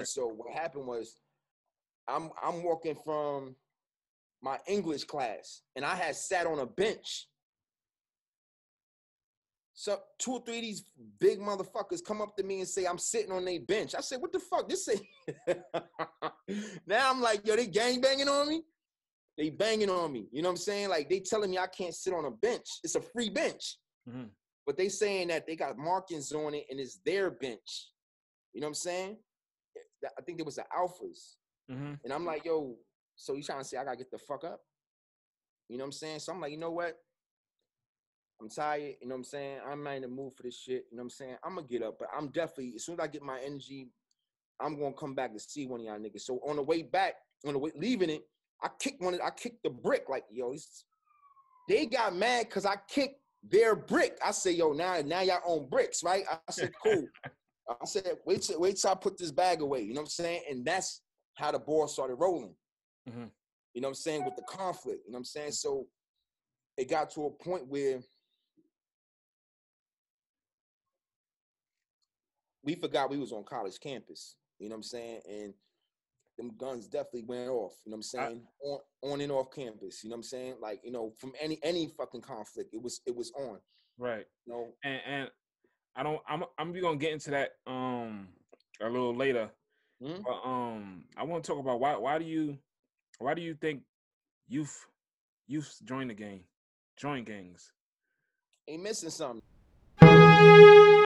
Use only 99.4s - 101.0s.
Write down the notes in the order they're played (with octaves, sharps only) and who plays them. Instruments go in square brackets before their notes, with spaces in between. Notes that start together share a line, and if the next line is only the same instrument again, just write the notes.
[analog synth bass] E3 [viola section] G#4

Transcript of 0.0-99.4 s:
Right. So what happened was I'm I'm walking from my English class, and I had sat on a bench. So two or three of these big motherfuckers come up to me and say I'm sitting on their bench. I said, "What the fuck?" This say. now I'm like, "Yo, they gang banging on me." They banging on me. You know what I'm saying? Like they telling me I can't sit on a bench. It's a free bench. Mm-hmm. But they saying that they got markings on it and it's their bench. You know what I'm saying? I think it was the alphas. Mm-hmm. And I'm like, yo, so you trying to say I gotta get the fuck up? You know what I'm saying? So I'm like, you know what? I'm tired, you know what I'm saying? I'm not in the mood for this shit, you know what I'm saying? I'm gonna get up, but I'm definitely, as soon as I get my energy, I'm gonna come back to see one of y'all niggas. So on the way back, on the way leaving it, I kicked one, of, I kicked the brick, like, yo, they got mad because I kicked their brick. I say yo, now, now y'all own bricks, right? I said, cool. I said, wait till, wait till I put this bag away, you know what I'm saying? And that's how the ball started rolling. Mm-hmm. You know what I'm saying? With the conflict, you know what I'm saying? So it got to a point where we forgot we was on college campus. You know what I'm saying? And them guns definitely went off. You know what I'm saying? I, on on and off campus. You know what I'm saying? Like you know, from any any fucking conflict, it was it was on. Right. You know? And and I don't. I'm I'm gonna get into that um a little later. Mm-hmm. But um, I want to talk about why why do you why do you think youth youth join the game, join gangs? Ain't missing something.